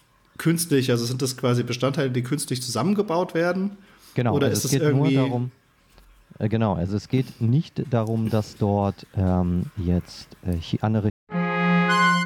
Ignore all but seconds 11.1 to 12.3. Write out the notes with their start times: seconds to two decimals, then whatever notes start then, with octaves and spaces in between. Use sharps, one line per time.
11.31 F3 G#4
11.89 C6 F#6